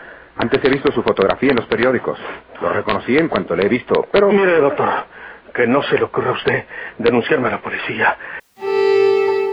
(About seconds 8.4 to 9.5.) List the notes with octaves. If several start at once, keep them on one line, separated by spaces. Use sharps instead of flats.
G4 A4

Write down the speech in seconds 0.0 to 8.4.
Antes he visto su fotografía en los periódicos. Lo reconocí en cuanto le he visto, pero... Mire, doctor, que no se le ocurra a usted denunciarme a la policía,